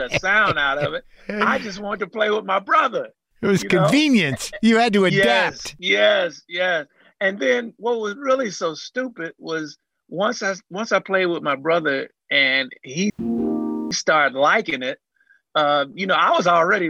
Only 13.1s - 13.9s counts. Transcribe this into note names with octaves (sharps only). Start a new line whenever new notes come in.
A#3 C4 F4
D#4 G4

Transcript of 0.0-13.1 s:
a sound out of it. I just wanted to play with my brother. It was you know? convenience. You had to adapt. Yes, yes, yes. And then what was really so stupid was once I once I played with my brother and he